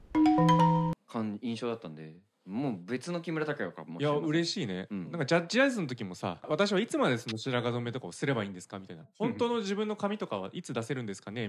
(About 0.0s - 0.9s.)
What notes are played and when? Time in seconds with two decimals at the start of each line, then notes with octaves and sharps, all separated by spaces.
0.15 D#4
0.26 F#5
0.38 E3
0.49 B5
0.59 E3 A#5